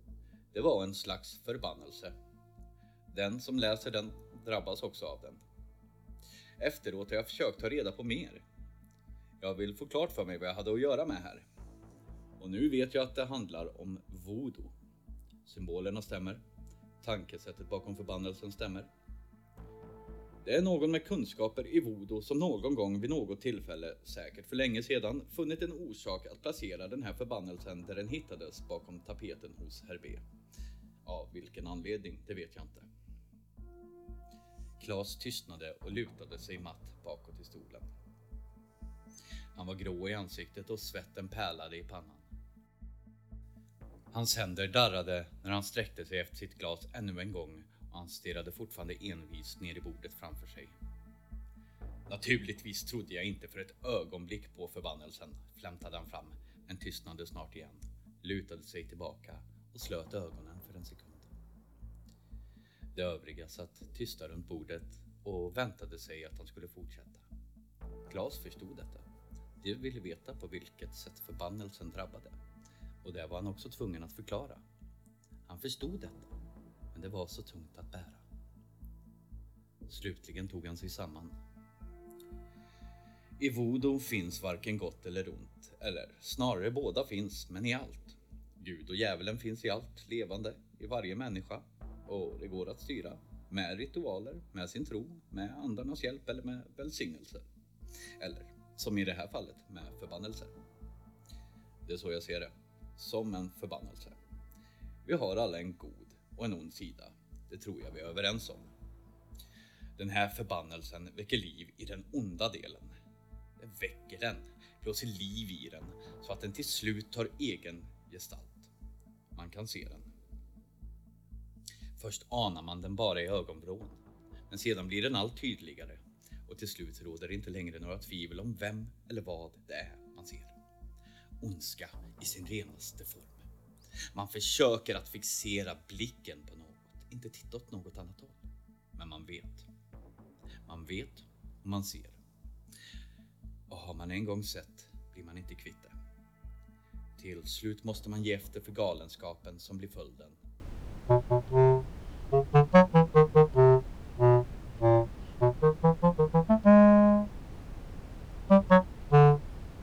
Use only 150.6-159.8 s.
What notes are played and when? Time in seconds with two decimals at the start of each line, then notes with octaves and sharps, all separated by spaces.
151.10 B2
151.31 B2
151.50 C3
152.33 C#3
152.54 D3
152.74 F#3
152.95 E3
153.15 D#3
153.36 D#3
153.56 C3
154.19 B2
154.81 A#2
155.41 B2
155.63 D#3
155.84 E3
156.03 F3
156.19 D#3
156.34 E3
156.50 A3
156.66 G#3
158.51 G3
158.71 F#3
159.13 D3